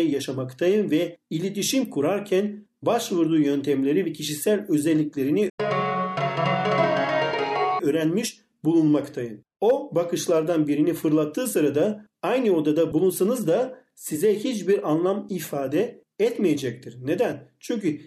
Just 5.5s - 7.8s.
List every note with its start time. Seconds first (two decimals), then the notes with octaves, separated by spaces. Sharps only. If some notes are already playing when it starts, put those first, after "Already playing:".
5.60 G#3
5.71 F#3
6.17 E3
6.20 F#3
6.37 E3
6.46 F#3
6.65 G#3
6.71 F#3
6.78 E4
6.83 D#4
6.97 C#4
7.09 D#4
7.22 A#4
7.33 A#4
7.39 G#4
7.55 F#4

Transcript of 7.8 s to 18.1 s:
öğrenmiş bulunmaktayım. O bakışlardan birini fırlattığı sırada aynı odada bulunsanız da size hiçbir anlam ifade etmeyecektir. Neden? Çünkü